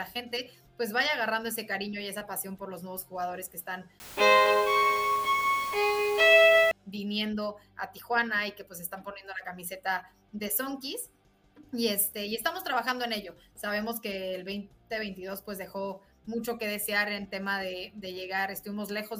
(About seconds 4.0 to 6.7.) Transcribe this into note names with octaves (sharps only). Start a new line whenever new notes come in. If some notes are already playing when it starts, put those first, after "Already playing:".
G#3 C5
C#6
C#6
G#4
E5